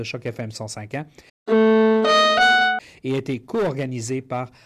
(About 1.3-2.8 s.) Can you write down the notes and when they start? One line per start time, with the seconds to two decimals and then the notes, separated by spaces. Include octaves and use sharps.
1.49 A3
2.06 D#5
2.39 F#5